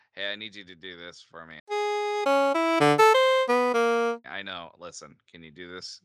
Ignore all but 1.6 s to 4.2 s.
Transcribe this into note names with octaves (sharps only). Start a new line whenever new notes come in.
G#4
C#4
E4
D3
A4
C5
B3
A#3